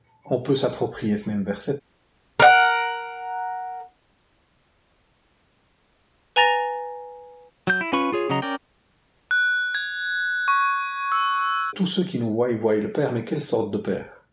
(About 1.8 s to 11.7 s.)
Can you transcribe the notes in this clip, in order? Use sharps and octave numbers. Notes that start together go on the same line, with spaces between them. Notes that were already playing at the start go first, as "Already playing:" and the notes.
A#4 F#5
B4 G#5 A#5 A6 A#6 F7
F#3 G6
E4
C#4 F4 B4 B5 C#6
F4 G#4 C#5
C#3 F#3 D#5 A#5
C#4 A#4 D5 G5
F#6
G#6
C#6
E6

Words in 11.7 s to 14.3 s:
Tous ceux qui nous voient, ils voient le Père, mais quelle sorte de Père?